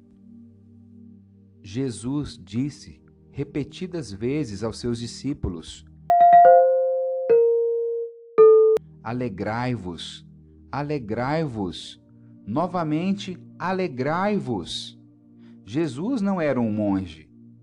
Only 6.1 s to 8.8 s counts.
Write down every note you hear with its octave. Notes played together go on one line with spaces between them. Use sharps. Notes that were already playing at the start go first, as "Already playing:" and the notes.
Already playing: F5
F5
F5
C5
A#4
A4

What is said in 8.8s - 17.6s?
Alegrai-vos, alegrai-vos, novamente alegrai-vos. Jesus não era um monge,